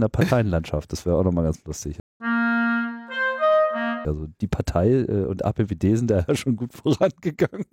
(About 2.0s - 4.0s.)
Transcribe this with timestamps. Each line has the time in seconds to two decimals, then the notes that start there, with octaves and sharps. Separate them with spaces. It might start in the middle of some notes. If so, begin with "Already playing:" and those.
2.23 A#3
3.11 C5
3.40 D#5
3.74 A#3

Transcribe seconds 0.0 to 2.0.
der Parteienlandschaft. Das wäre auch nochmal ganz lustig.